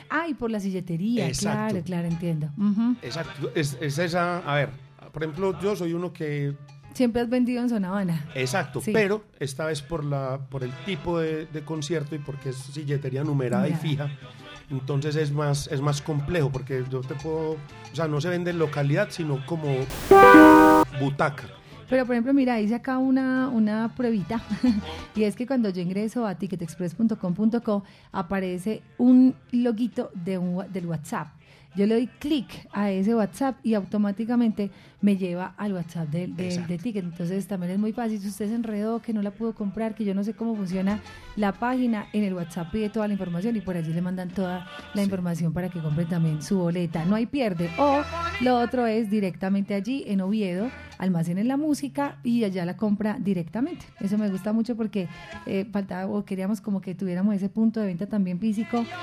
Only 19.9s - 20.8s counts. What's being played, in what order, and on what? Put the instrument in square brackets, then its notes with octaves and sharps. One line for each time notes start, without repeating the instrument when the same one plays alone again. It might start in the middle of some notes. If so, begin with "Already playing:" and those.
[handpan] G4
B4
D#4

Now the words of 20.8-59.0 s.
butaca. Pero por ejemplo, mira, hice acá una, una pruebita y es que cuando yo ingreso a ticketexpress.com.co aparece un loguito de un, del WhatsApp. Yo le doy clic a ese WhatsApp y automáticamente me lleva al WhatsApp de, de Ticket. Entonces también es muy fácil. Si usted se enredó, que no la pudo comprar, que yo no sé cómo funciona la página, en el WhatsApp pide toda la información y por allí le mandan toda la información para que compre también su boleta. No hay pierde. O lo otro es directamente allí en Oviedo, almacenen la música y allá la compra directamente. Eso me gusta mucho porque eh, faltaba o queríamos como que tuviéramos ese punto de venta también físico